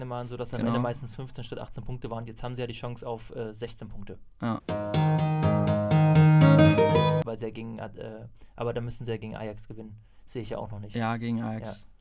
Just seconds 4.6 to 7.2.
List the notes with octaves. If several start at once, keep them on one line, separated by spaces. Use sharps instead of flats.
G#2
D#3
D#3
G#2
G#2
D#3
D#3
G#2 C#4
D#4
G#2
A#4
D#3
B4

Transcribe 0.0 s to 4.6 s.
Mal, so dass am Genau. Ende meistens 15 statt 18 Punkte waren. Jetzt haben sie ja die Chance auf äh, 16 Punkte, Ja.